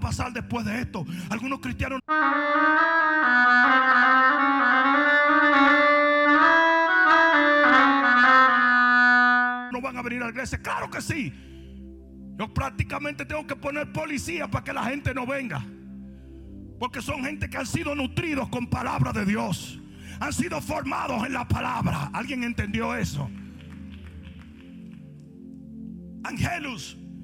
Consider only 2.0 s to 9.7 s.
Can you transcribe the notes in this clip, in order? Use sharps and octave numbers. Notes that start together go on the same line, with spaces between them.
D#4
C#4
D4
D#4
E4
D#4
B3
B3
C#4
C4
C4
B3
C4
C4
D4
C#4
B3
C4
C#4
D4
D4
D#4
D4
C#4
D4
D4
D#4
E4
F#4
D#4
E4
D4
B3
C4
C#4
B3
B3
C4
B3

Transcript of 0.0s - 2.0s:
pasar después de esto? Algunos cristianos